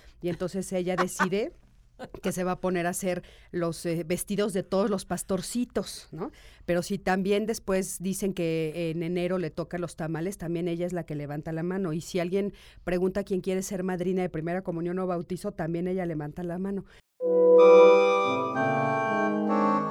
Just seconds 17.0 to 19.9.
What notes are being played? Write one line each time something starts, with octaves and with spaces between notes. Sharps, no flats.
F#3 E4 B4
G3 D6 D#6
A2 C3
A#2 C#3 A3 G5
D#3 G#3
C4 D4 C#5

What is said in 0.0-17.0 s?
Y entonces ella decide que se va a poner a hacer los eh, vestidos de todos los pastorcitos, ¿no? Pero si también después dicen que en enero le toca los tamales, también ella es la que levanta la mano. Y si alguien pregunta quién quiere ser madrina de primera comunión o bautizo, también ella levanta la mano.